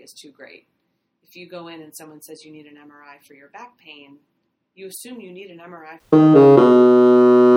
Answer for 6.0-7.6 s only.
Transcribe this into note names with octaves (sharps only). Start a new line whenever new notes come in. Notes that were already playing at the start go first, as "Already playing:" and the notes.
D#3
C#3
B2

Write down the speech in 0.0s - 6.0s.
is too great. If you go in and someone says you need an MRI for your back pain, you assume you need an MRI